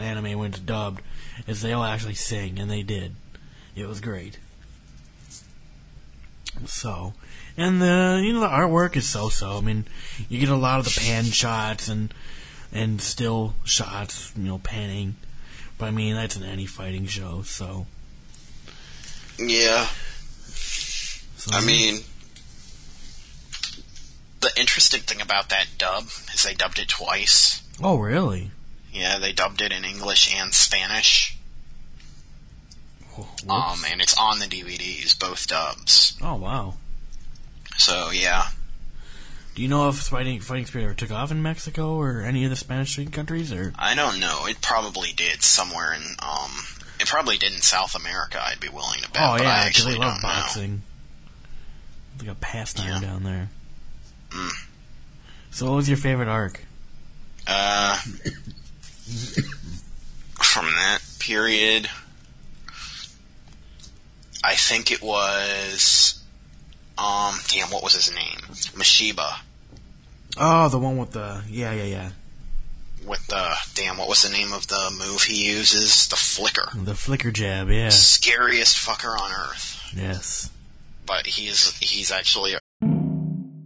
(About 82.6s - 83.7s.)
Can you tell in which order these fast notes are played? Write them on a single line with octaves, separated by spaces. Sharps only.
A3 D#3 C4 F#3